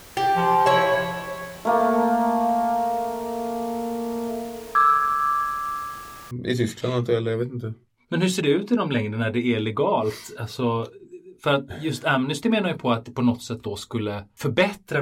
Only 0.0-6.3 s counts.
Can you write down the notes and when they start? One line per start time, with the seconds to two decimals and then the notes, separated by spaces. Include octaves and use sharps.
0.17 G4
0.36 F3
0.66 E4 C#5
1.65 A3 A#3
4.75 D6 E6 G#6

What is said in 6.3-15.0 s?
i Tyskland eller jag vet inte. Men hur ser det ut i de längder när det är legalt? Alltså, för att just Amnesty menar ju på att det på något sätt då skulle förbättra